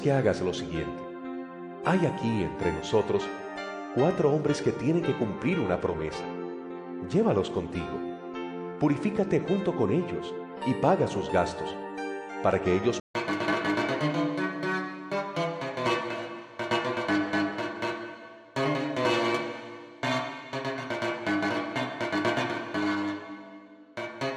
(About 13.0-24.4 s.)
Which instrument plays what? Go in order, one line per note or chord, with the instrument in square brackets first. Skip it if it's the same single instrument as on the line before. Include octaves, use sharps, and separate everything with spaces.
[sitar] A2
G2
A2
G2
A2
G2
A2
C3
D3
E3
F#3
F#3
G3
E3
C3
B2
A2
A2
A2
A2
B2
A2
G2
G2
A2
A2
C3
D3
C3
B2
A2
B2
C3
C3
B2
A2
A2
G2
G2
A2
B2
A2
G2
A2
B2
A2
G2
A2
C3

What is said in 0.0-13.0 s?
que hagas lo siguiente. Hay aquí entre nosotros cuatro hombres que tienen que cumplir una promesa. Llévalos contigo. Purifícate junto con ellos y paga sus gastos, para que ellos